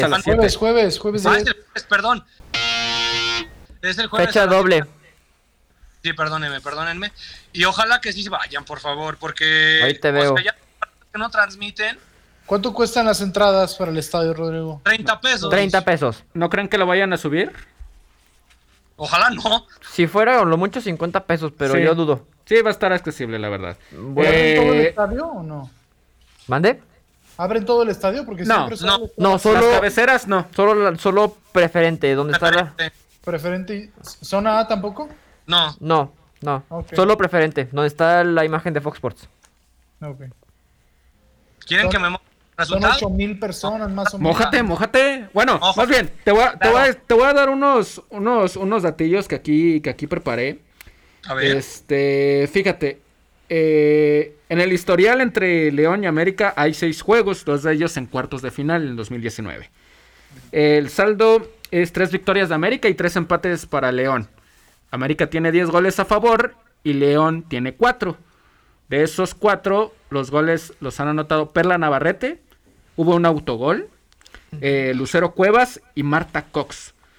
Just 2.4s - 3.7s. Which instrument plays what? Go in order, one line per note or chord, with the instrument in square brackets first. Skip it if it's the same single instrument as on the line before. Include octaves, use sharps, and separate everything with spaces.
[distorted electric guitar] F4 A#4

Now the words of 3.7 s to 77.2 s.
Es el jueves. Fecha doble. Sí, perdónenme, perdónenme. Y ojalá que sí vayan, por favor, porque... Ahí te o veo. sea, ya que no transmiten, ¿Cuánto cuestan las entradas para el estadio, Rodrigo? 30 pesos. 30 pesos. ¿No creen que lo vayan a subir? Ojalá no. Si fuera lo mucho 50 pesos, pero Sí. yo dudo. Sí, va a estar accesible, la verdad. Bueno, Eh, ¿Abren todo el estadio o no? ¿Mande? ¿Abren todo el estadio? Porque No, siempre no, sale No, Las solo, cabeceras no. solo, solo preferente. ¿Dónde está la...? preferente. ¿Zona A tampoco? No, No, no. Solo preferente. Donde está la imagen de Fox Sports. Ok. ¿quieren que me Son resultado? 8 mil personas más o menos. Mójate, mójate. Bueno, Ojo. más bien, te voy a, te voy a- Claro. te voy a dar unos, unos, unos datillos que aquí, que aquí preparé. A ver. Este, fíjate, eh, en el historial entre León y América hay seis juegos, dos de ellos en cuartos de final en 2019. El saldo es tres victorias de América y tres empates para León. América tiene 10 goles a favor y León tiene 4. De esos 4, los goles los han anotado Perla Navarrete, hubo un autogol, eh, Lucero Cuevas y Marta Cox.